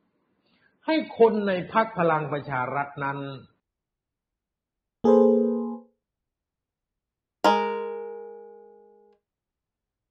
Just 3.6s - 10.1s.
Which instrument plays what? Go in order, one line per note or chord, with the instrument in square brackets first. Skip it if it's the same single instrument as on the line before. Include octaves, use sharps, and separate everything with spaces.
[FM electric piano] A#3 G#4 A4 B4 C5
[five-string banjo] G#3 A#4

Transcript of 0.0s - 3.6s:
ให้คนในพักพลังประชารัฐนั้น